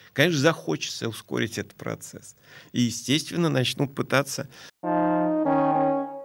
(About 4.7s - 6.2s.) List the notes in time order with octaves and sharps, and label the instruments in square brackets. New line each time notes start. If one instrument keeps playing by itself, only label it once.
[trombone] F3 [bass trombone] D#4
[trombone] D#3 [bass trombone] C#4
[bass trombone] C#4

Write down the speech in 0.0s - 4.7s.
Конечно, захочется ускорить этот процесс. И, естественно, начнут пытаться